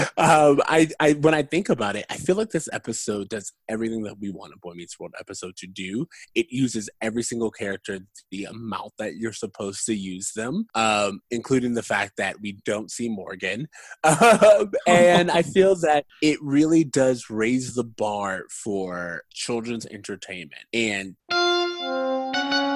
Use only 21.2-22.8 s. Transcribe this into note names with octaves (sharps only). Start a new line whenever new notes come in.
F4 F5
C4
C#4 F#5
F#5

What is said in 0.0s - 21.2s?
um, I, I when I think about it, I feel like this episode does everything that we want a Boy Meets World episode to do. It uses every single character the amount that you're supposed to use them, um, including the fact that we don't see Morgan, um, and I feel that it really does raise the bar for children's entertainment and